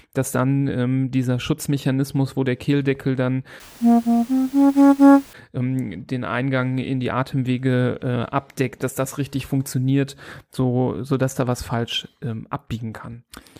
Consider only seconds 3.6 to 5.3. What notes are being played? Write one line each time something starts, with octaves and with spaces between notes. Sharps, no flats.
A#3
A#3
C4
C#4
C#4
C#4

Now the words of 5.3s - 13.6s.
ähm, den Eingang in die Atemwege äh, abdeckt, dass das richtig funktioniert, so, so dass da was falsch ähm, abbiegen kann.